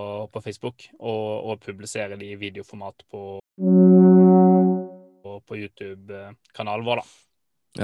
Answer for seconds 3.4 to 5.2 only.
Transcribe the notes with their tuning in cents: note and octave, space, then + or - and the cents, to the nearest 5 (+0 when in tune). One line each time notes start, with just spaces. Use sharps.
F#3 +0 C#4 -20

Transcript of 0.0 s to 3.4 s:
på, Facebook. Og, og, publisere de i videoformat på,